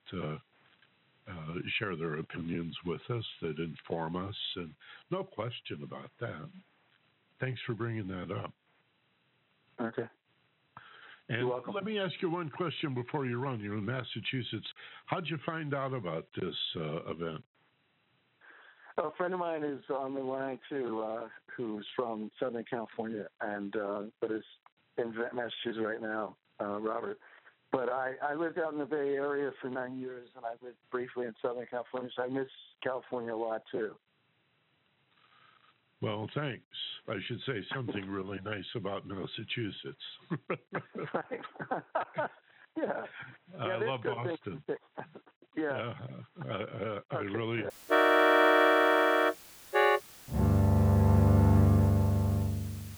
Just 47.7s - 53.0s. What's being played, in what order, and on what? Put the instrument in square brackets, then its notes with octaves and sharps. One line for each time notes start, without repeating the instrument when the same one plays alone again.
[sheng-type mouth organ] D#4 F#4 A#4 D5 E5
F#4 G#4 C#5 D5
[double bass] D2 G2